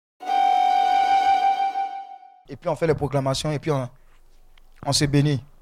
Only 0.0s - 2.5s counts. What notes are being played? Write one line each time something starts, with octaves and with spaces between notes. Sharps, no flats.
F#5 G5